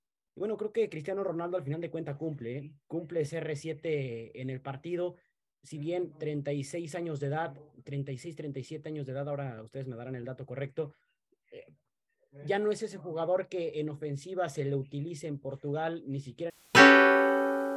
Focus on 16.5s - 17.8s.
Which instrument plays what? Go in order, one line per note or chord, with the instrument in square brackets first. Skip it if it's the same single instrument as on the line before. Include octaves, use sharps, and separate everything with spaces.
[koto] C#4 F#4 G4 A4 B4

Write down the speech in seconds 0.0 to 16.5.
Y bueno, creo que Cristiano Ronaldo al final de cuentas cumple, ¿eh? cumple CR7 en el partido. Si bien 36 años de edad, 36, 37 años de edad, ahora ustedes me darán el dato correcto, eh, ya no es ese jugador que en ofensiva se le utilice en Portugal, ni siquiera